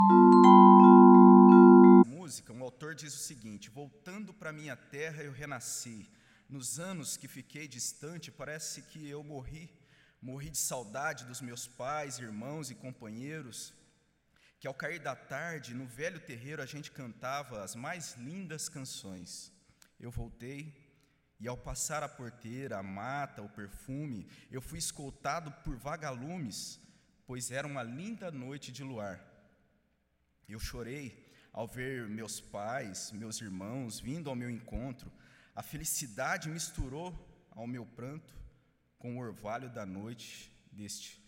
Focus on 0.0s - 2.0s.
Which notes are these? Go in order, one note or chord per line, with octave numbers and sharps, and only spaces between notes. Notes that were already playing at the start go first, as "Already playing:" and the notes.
Already playing: G3 A5 C6
B3 F4
C6
G3 G5 B5
B3 F4
G3
B3 F4
G3